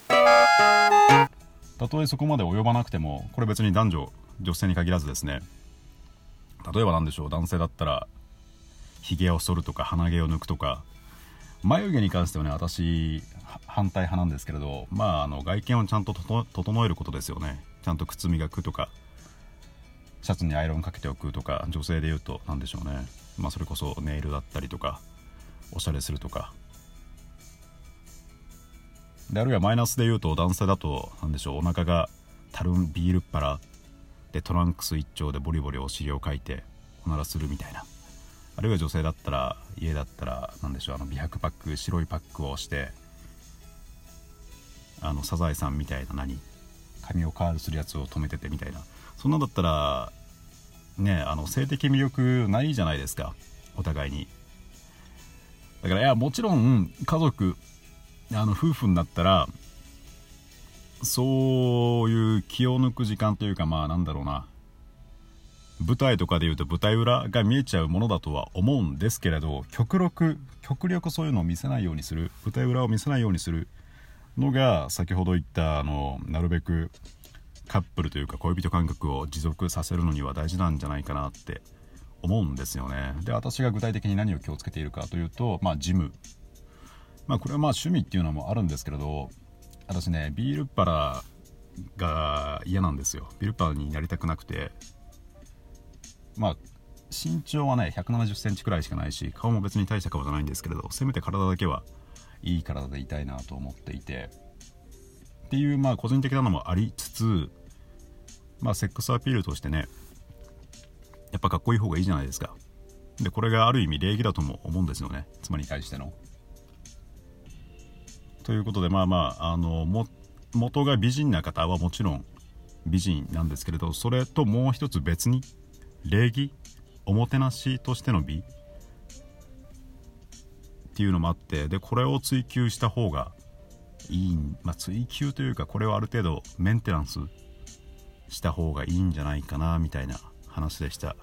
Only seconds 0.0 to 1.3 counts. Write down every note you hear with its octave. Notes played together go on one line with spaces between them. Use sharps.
B3 D5 E5 E6
F5 G#5
G#3
G#4 A5
C#3 A#4